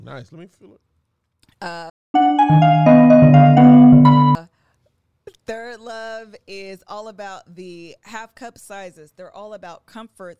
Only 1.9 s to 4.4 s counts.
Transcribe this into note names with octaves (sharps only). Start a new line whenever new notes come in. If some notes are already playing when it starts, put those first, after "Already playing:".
D4 F#5
G#5
D#3
F5
B3 D#5
D#5
D3
F5
B3 F#5
D3
B5